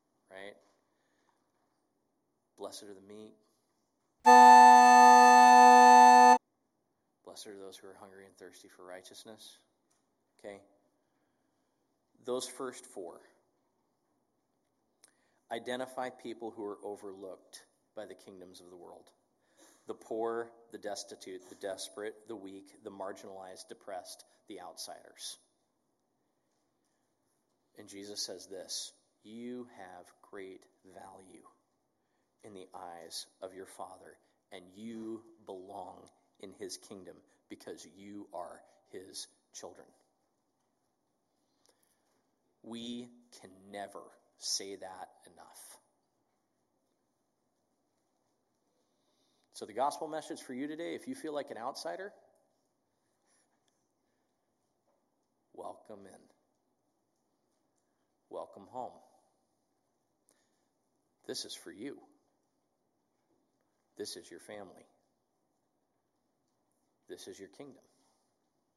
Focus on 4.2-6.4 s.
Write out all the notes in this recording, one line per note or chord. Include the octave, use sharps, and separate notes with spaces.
B3 A5